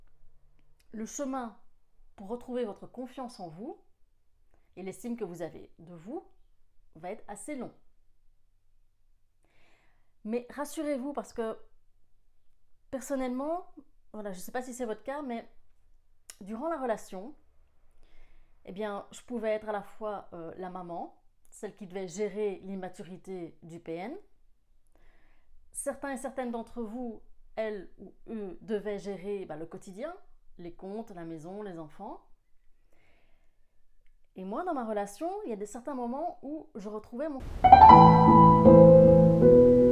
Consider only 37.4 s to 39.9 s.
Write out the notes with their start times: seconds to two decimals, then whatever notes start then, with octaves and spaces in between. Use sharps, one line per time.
37.64 F#5
37.72 G5
37.81 A5
37.89 A2 E3 B5
38.28 A2 E3
38.65 A2 E3 C5
39.03 A2 E3
39.40 B2 B4